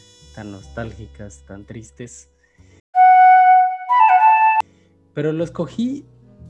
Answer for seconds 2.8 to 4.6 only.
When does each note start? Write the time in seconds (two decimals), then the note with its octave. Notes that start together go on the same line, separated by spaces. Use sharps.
2.95 F#5
3.89 B5
3.99 A5
4.09 F#5
4.19 A5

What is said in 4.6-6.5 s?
Pero lo escogí